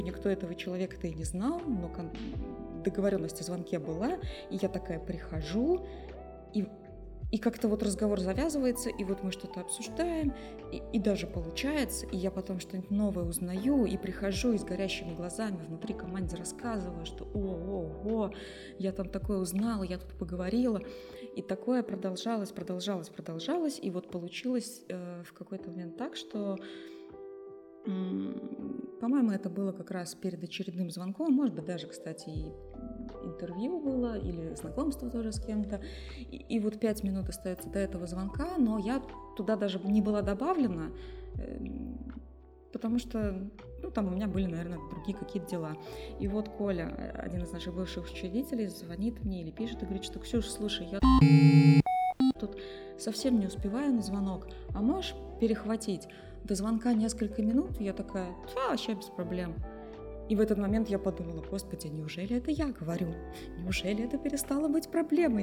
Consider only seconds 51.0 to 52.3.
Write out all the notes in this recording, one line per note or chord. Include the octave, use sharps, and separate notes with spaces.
A#1 C4 C6
D3 D#3 C#4
F#5
C4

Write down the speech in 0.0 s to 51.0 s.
никто этого человека-то и не знал, но договоренность о звонке была. И я такая прихожу, и и как-то вот разговор завязывается, и вот мы что-то обсуждаем, и, и даже получается, и я потом что-нибудь новое узнаю, и прихожу и с горящими глазами внутри команде рассказываю, что о-о-о, я там такое узнала, я тут поговорила. И такое продолжалось, продолжалось, продолжалось, и вот получилось э, в какой-то момент так, что по-моему, это было как раз перед очередным звонком, может быть, даже, кстати, и интервью было или знакомство тоже с кем-то. И, и вот пять минут остается до этого звонка, но я туда даже не была добавлена, эм, потому что ну, там у меня были, наверное, другие какие-то дела. И вот Коля, один из наших бывших учредителей, звонит мне или пишет и говорит, что «Ксюша, слушай, я